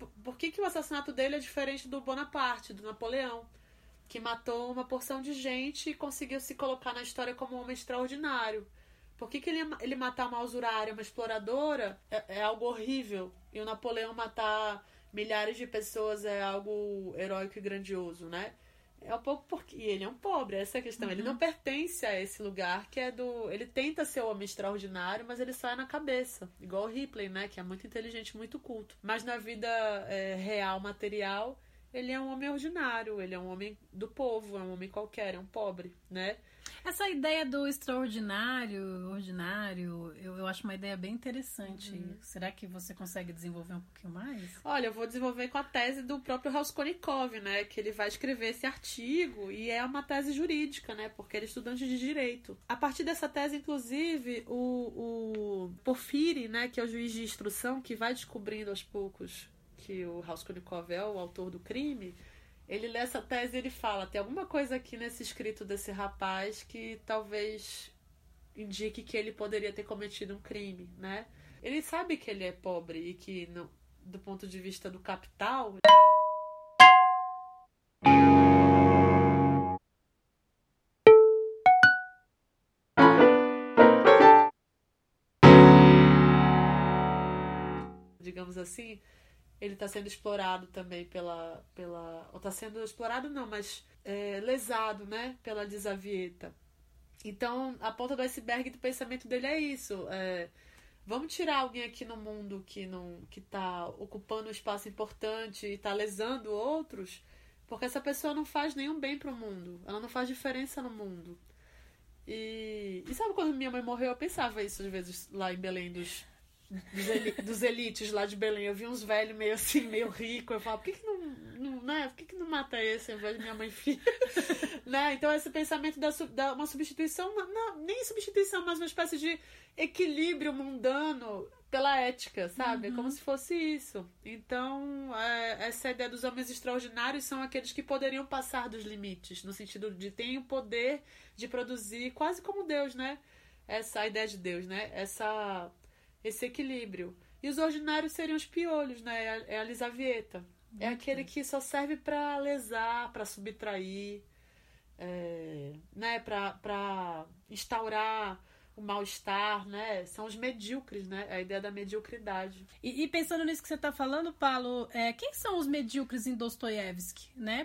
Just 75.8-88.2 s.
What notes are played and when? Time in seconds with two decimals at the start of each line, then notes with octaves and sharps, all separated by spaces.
75.85 D#5 B5
76.80 F#5 C6 G#6 C7 F7
78.06 C#2 F#2 C#3 G#5
81.07 A4
81.66 F#5
81.83 F#6
82.97 A1 C#4 F4 B5
83.18 B3 D4 B4
83.77 A#3 C4 D#4 A#4 B4
84.05 G4 A4 A#4 C5 C#5
84.20 D4 G4 A4 A5
85.43 D2 F#3 B3 C#4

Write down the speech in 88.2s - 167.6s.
digamos assim, ele está sendo explorado também pela. pela ou está sendo explorado, não, mas é, lesado, né? Pela desavieta. Então, a ponta do iceberg do pensamento dele é isso. É, Vamos tirar alguém aqui no mundo que não que tá ocupando um espaço importante e está lesando outros, porque essa pessoa não faz nenhum bem pro mundo. Ela não faz diferença no mundo. E, e sabe quando minha mãe morreu, eu pensava isso às vezes lá em Belém dos dos, eli dos, elites lá de Belém. Eu vi uns velhos meio assim, meio rico. Eu falo, por que, que não, não, né? Por que, que não mata esse ao invés de minha mãe filha? né? Então, esse pensamento da, da uma substituição, não, nem substituição, mas uma espécie de equilíbrio mundano pela ética, sabe? Uhum. Como se fosse isso. Então, é, essa ideia dos homens extraordinários são aqueles que poderiam passar dos limites, no sentido de terem o poder de produzir, quase como Deus, né? Essa ideia de Deus, né? Essa esse equilíbrio. E os ordinários seriam os piolhos, né? É a lisavieta. É aquele que só serve para lesar, para subtrair, é, né? para instaurar o mal-estar, né? São os medíocres, né? A ideia da mediocridade. E, e pensando nisso que você está falando, Paulo, é, quem são os medíocres em Dostoiévski, né?